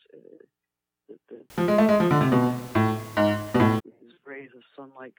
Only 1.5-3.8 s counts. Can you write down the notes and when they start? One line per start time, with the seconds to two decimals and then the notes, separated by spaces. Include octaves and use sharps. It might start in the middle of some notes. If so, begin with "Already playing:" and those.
1.58 F3
1.68 G#3
1.78 A3
1.89 G#3
2.00 F3
2.11 D3
2.21 C3
2.32 B2
2.75 A2
3.17 G#2
3.54 B2
3.60 A2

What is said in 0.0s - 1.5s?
uh, the, the,